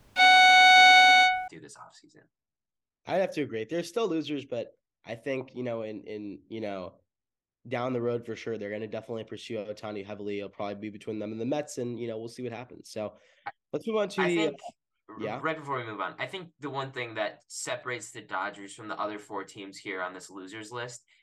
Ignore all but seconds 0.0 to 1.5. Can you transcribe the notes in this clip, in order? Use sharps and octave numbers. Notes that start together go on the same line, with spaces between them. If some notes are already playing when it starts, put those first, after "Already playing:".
F#5